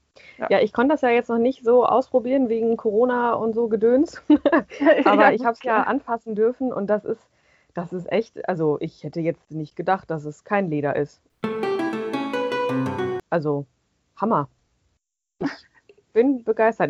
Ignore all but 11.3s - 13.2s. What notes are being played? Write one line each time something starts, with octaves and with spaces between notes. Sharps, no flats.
A3
G4
E4
A3
C#4
B4
B4
C3
G2
F#4